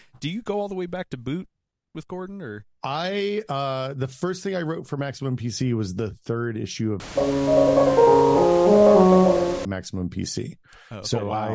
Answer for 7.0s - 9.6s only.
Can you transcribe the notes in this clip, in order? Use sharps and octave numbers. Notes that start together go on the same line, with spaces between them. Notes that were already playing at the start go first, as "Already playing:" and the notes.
C#3 C#5
D#5
C#5
C5
C#5
C5
A#4
C#3 G#4
F3 G#4
G#3 C#5
D#5
C#5
F#3
C#5
F3 C#5
C5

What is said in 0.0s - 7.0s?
Do you go all the way back to boot with Gordon or? I uh the first thing I wrote for Maximum PC was the third issue of